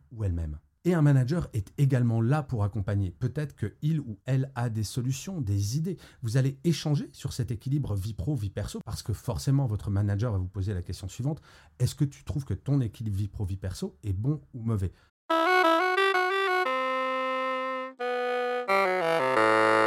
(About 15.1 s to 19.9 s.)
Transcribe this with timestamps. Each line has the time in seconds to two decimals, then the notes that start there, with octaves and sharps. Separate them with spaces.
15.30 E4
15.46 F#4
15.64 E4
15.80 F#4
15.97 G4
16.14 F#4
16.30 G4
16.48 F#4
16.65 C4
18.00 B3
18.68 G3
18.85 F#3
19.01 E3
19.19 C3
19.36 A2